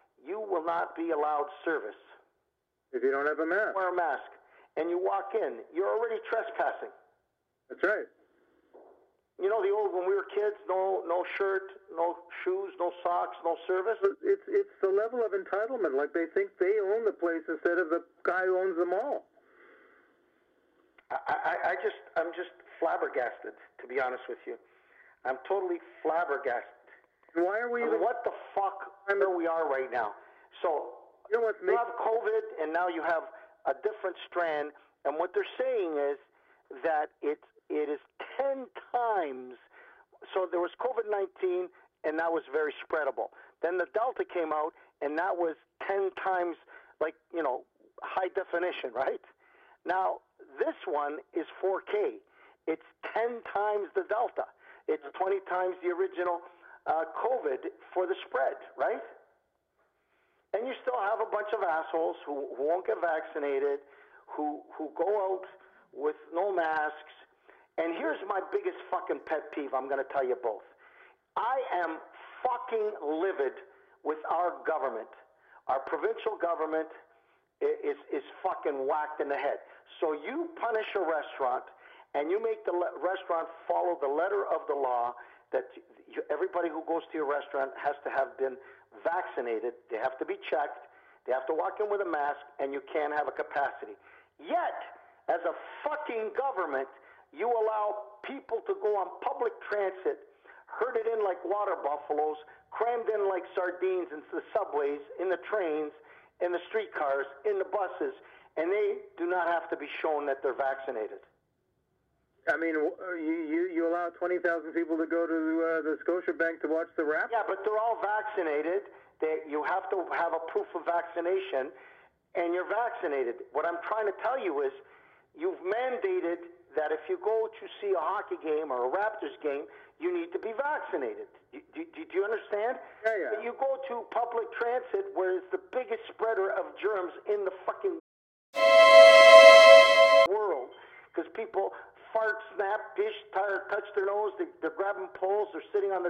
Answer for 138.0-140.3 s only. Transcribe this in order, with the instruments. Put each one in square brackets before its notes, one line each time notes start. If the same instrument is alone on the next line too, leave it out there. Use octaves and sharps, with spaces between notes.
[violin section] C#5 E5 C6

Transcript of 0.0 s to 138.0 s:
you will not be allowed service. If you don't have a mask, Wear a mask, and you walk in, you're already trespassing. That's right. You know the old when we were kids, no no shirt, no shoes, no socks, no service. It's it's the level of entitlement. Like they think they own the place instead of the guy who owns the mall. I, I, I just I'm just flabbergasted, to be honest with you. I'm totally flabbergasted. Why are we I even? mean, what the fuck where we are right now? So You know you have COVID, and now you have a different strand, and what they're saying is that it it is ten times. So there was COVID nineteen, and that was very spreadable. Then the Delta came out, and that was ten times, like you know, high definition, right? Now this one is 4K. It's ten times the Delta. It's twenty times the original uh, COVID for the spread, right? And you still have a bunch of assholes who, who won't get vaccinated, who who go out with no masks. And here's my biggest fucking pet peeve. I'm going to tell you both. I am fucking livid with our government. Our provincial government is is fucking whacked in the head. So you punish a restaurant and you make the le- restaurant follow the letter of the law that you, everybody who goes to your restaurant has to have been vaccinated. They have to be checked. They have to walk in with a mask, and you can't have a capacity. Yet, as a fucking government, you allow people to go on public transit, herded in like water buffaloes, crammed in like sardines into the subways, in the trains, in the streetcars, in the buses, and they do not have to be shown that they're vaccinated. I mean, uh, you you, you allow twenty thousand people to go to uh, the Scotiabank to watch the rap. Yeah, but they're all vaccinated. They, you have to have a proof of vaccination, and you're vaccinated. What I'm trying to tell you is, you've mandated that if you go to see a hockey game or a Raptors game, you need to be vaccinated. Do, do, do you understand? Yeah, yeah. You go to public transit, where it's the biggest spreader of germs in the fucking